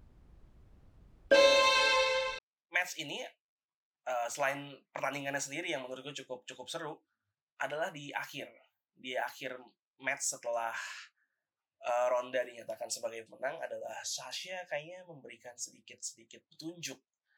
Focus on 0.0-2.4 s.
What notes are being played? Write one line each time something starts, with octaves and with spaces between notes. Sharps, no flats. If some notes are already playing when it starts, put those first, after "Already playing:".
A4 C5 C#5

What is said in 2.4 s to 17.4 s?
match ini uh, selain pertandingannya sendiri yang menurut gue cukup cukup seru adalah di akhir di akhir match setelah uh, Ronda dinyatakan sebagai pemenang adalah Sasha kayaknya memberikan sedikit sedikit petunjuk